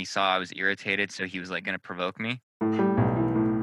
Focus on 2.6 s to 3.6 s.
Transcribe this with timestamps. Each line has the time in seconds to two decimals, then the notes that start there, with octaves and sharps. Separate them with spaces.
2.61 A2
2.79 G3
2.97 B1
3.16 E3
3.35 A2